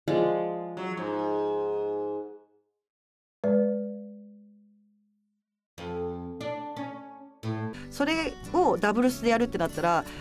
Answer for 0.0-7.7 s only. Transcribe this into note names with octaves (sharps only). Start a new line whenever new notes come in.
F3 G#3 D5
F#3
G#2
G#3 B4 D5
F2
D4
C#4
A2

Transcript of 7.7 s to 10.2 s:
それをダブルスでやるってなったら